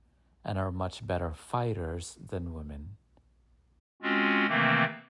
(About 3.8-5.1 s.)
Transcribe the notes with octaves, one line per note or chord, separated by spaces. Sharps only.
G#3 C4 C#4 F4 F#4
C3 D#3 E3 A3 A#3 C4